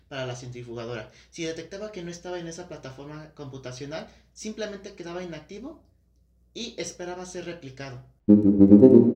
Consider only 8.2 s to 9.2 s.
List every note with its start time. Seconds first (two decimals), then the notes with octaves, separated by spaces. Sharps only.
8.28 G#2
8.45 G2
8.59 G2
8.70 G#2
8.81 C3
8.92 A#2